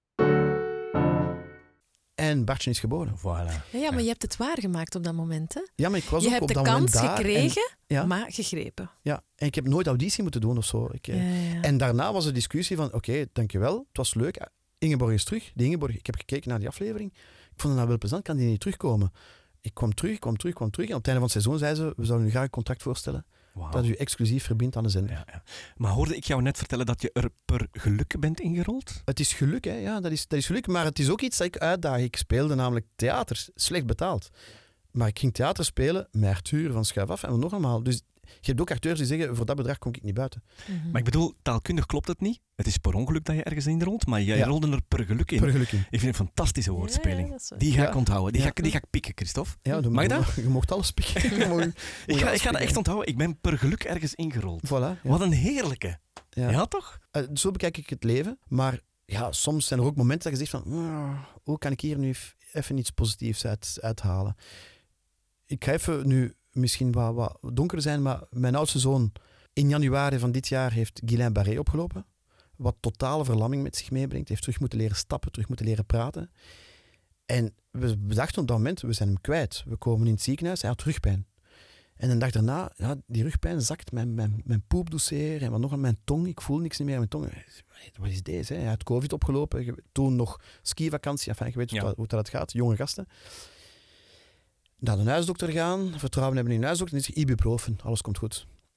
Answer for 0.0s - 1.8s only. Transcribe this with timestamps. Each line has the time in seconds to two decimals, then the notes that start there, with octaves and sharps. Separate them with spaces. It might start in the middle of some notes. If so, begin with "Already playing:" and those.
0.19 D2 D3 F#3 F#4 A4
0.94 F1 F2 D3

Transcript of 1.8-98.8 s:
En Bartje is geboren. Voilà. Ja, maar je hebt het waargemaakt op dat moment. Hè? Ja, maar ik was Je ook hebt op de dat kans moment daar. gekregen, En, ja, maar gegrepen. ja, en ik heb nooit auditie moeten doen of zo. Ik, eh, Ja, ja. En daarna was de discussie van, oké, dankjewel, het was leuk. Ingeborg is terug. Die Ingeborg, ik heb gekeken naar die aflevering. Ik vond het nou wel plezant, kan die niet terugkomen? Ik kwam terug, kwam terug, kwam terug. En op het einde van het seizoen zei ze, we zouden u graag een contract voorstellen Dat u exclusief verbindt aan de zender. Ja, ja. Maar hoorde ik jou net vertellen dat je er per geluk bent ingerold? Het is geluk, hè? Ja, dat is, dat is geluk. Maar het is ook iets dat ik uitdaag. Ik speelde namelijk theater, slecht betaald. Maar ik ging theater spelen met Arthur van Schuif af en nog allemaal. Dus je hebt ook acteurs die zeggen, voor dat bedrag kom ik niet buiten. Mhm. Maar ik bedoel, taalkundig klopt het niet. Het is per ongeluk dat je ergens inrolt, maar jij Ja. rolde er per geluk in. Per geluk in. Ik vind het een fantastische woordspeling. Ja, die ga Ja. ik onthouden. Die, Ja. ga ik, die ga ik pikken, Christophe. Ja, Mag je dat? Je mocht alles pikken. Ik ga, alles ik ga dat echt onthouden. Ik ben per geluk ergens ingerold. Voilà. Ja. Wat een heerlijke. Ja, Ja. toch? Eh, zo bekijk ik het leven. Maar ja, soms zijn er ook momenten dat je zegt van, "Ah, hoe kan ik hier nu even iets positiefs uit, uithalen? Ik ga even nu misschien wat, wat donker zijn, maar mijn oudste zoon in januari van dit jaar heeft Guylain Barré opgelopen. Wat totale verlamming met zich meebrengt. heeft terug moeten leren stappen, terug moeten leren praten. En we bedachten op dat moment, we zijn hem kwijt. We komen in het ziekenhuis, hij had rugpijn. En de dag daarna, ja, die rugpijn zakt, mijn, mijn, mijn en wat nog aan mijn tong. Ik voel niks meer aan mijn tong. Wat is deze? Hè? Hij had covid opgelopen, toen nog skivakantie. Enfin, je weet Ja. hoe, dat, hoe dat gaat, jonge gasten. Naar de huisdokter gaan, vertrouwen hebben in een huisdokter. En die zegt ibuprofen, alles komt goed.